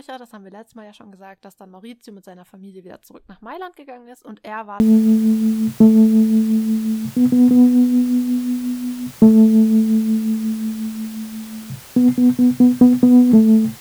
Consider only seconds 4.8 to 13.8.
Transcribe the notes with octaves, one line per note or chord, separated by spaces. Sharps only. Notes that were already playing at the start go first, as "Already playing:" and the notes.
Already playing: A3
A3
B3
B3
B3
A3
B3
B3
B3
B3
B3
B3
A3